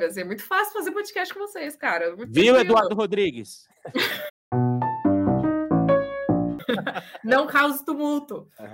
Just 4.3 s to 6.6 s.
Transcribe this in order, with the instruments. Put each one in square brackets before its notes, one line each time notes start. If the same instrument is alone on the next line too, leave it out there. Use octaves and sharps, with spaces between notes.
[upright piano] B2
A5
G2
C2
D#4
A1
C#5
A#1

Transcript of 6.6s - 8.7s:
Não cause tumulto.